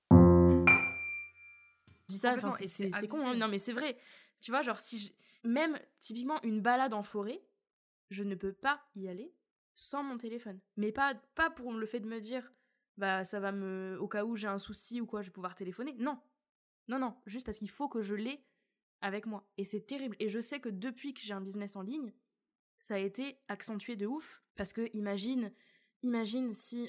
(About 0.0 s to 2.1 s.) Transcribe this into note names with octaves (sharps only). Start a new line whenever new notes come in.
F2
D7